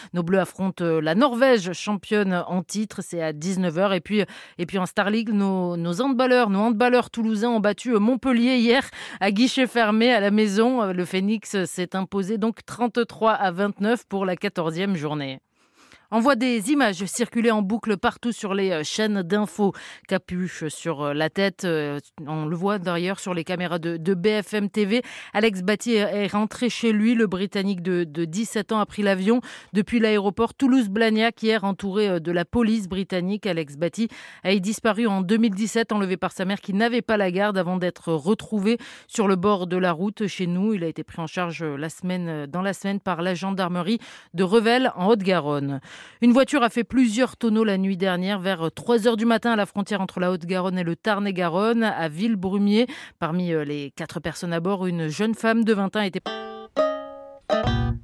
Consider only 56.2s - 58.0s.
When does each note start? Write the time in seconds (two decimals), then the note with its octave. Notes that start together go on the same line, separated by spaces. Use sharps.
56.26 A3 G4
56.77 C#4 D#5
57.50 A3 D#5 G5
57.63 G1 C2 A#2 B3 G4